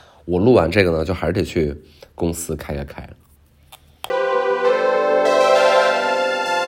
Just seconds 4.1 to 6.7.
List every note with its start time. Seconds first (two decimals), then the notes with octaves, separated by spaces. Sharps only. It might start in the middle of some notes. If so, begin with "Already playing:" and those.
Already playing: F3 G4 B4
4.19 F4
4.34 B3
4.49 F3
4.64 G3 A4 C5
4.80 D4
4.95 G3
5.10 B2
5.25 D4 C5 E5
5.40 D4 E5 G5
5.55 D4 F5 A5
5.70 B2
5.86 F3
6.00 C3
6.15 C3
6.31 C3
6.46 F3 F5 A5